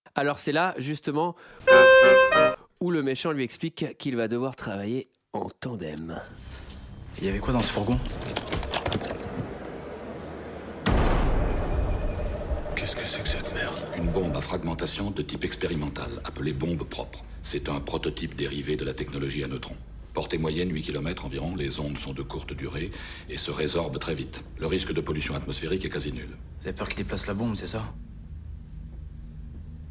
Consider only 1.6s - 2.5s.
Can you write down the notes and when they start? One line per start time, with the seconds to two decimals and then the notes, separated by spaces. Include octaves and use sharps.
1.68 B2 G3 C4 C5
2.00 B2 G3 C4
2.32 C3 D#3 G3 D#5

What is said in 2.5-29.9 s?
où le méchant lui explique qu'il va devoir travailler en tandem. Il y avait quoi dans ce fourgon? Qu'est-ce que c'est que cette merde Une bombe à fragmentation de type expérimental, appelée bombe propre. C'est un prototype dérivé de la technologie à neutrons. Portée moyenne 8 km environ, les ondes sont de courte durée et se résorbent très vite. Le risque de pollution atmosphérique est quasi nul. Vous avez peur qu'il déplace la bombe, c'est ça